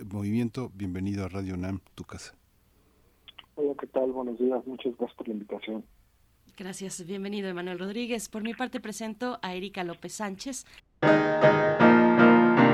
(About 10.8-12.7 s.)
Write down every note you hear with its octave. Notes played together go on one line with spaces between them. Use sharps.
D#3 G#3 D#4
D#3 G#3 D#4
A#2 F3 A#3 D#4
A#2 F3 A#3 D#4
C3 D#3 A#3 D4